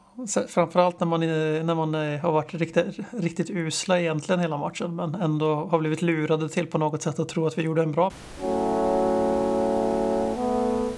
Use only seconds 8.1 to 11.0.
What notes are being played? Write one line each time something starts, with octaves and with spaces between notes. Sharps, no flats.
A2 F#3 A3 C#4 F#4
A3 B3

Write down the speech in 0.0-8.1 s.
Framförallt när man, när man eh, har varit riktigt, riktigt usla egentligen hela matchen men ändå har blivit lurade till på något sätt att tro att vi gjorde en bra